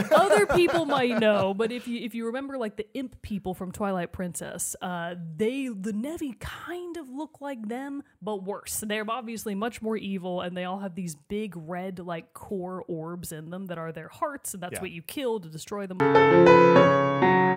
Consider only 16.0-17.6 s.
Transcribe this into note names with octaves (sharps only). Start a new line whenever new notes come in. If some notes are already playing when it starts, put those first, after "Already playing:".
Already playing: C#3 A4
A4
F3
B4
C#3 C#5
F#3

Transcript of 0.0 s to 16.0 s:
Other people might know, but if you if you remember like the imp people from Twilight Princess, uh, they the Nevi kind of look like them, but worse. They're obviously much more evil, and they all have these big red like core orbs in them that are their hearts, and that's Yeah. what you kill to destroy them.